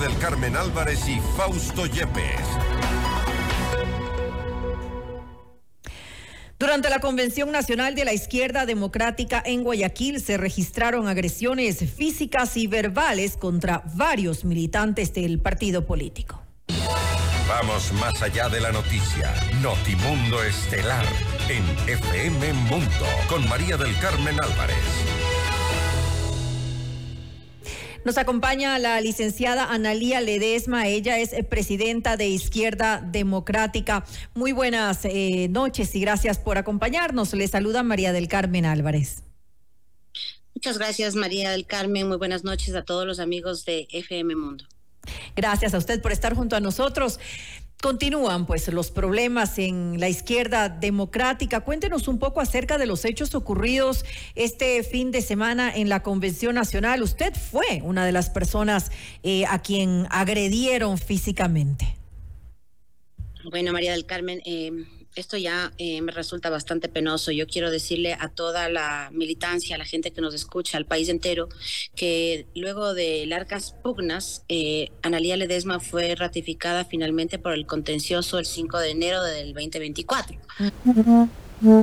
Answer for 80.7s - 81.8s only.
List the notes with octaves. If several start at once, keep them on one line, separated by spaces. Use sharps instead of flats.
B3
A3
A#3
A3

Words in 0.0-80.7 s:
del Carmen Álvarez y Fausto Yepes. Durante la Convención Nacional de la Izquierda Democrática en Guayaquil se registraron agresiones físicas y verbales contra varios militantes del partido político. Vamos más allá de la noticia. Notimundo Estelar en FM Mundo con María del Carmen Álvarez. Nos acompaña la licenciada Analía Ledesma, ella es eh, presidenta de Izquierda Democrática. Muy buenas eh, noches y gracias por acompañarnos. Le saluda María del Carmen Álvarez. Muchas gracias María del Carmen, muy buenas noches a todos los amigos de FM Mundo. Gracias a usted por estar junto a nosotros. Continúan pues los problemas en la izquierda democrática. Cuéntenos un poco acerca de los hechos ocurridos este fin de semana en la Convención Nacional. Usted fue una de las personas eh, a quien agredieron físicamente. Bueno, María del Carmen, eh, esto ya eh, me resulta bastante penoso. Yo quiero decirle a toda la militancia, a la gente que nos escucha, al país entero, que luego de largas pugnas, eh, Analía Ledesma fue ratificada finalmente por el contencioso el 5 de enero del 2024.